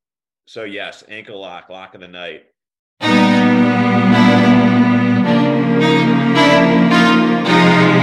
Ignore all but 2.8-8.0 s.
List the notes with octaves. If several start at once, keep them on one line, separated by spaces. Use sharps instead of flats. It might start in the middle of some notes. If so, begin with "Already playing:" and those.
A#2 G3 B3 D#4
D4 E4
C#3 F3 A#3 D4
D#4
D4 E4
D#4 F4
C3 F3 G#3 D#4 F4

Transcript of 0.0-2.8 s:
so, yes, ankle lock, lock of the night.